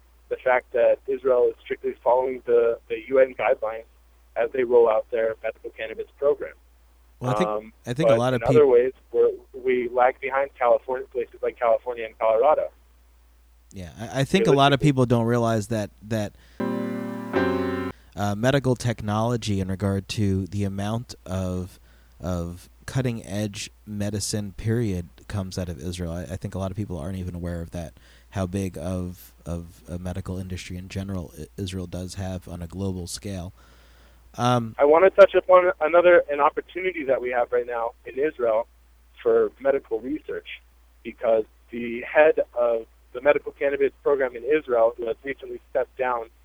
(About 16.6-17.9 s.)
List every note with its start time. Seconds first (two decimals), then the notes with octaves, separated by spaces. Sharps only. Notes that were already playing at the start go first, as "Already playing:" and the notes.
Already playing: A#2 G3 C4
17.33 F#2 F#3 C4 G4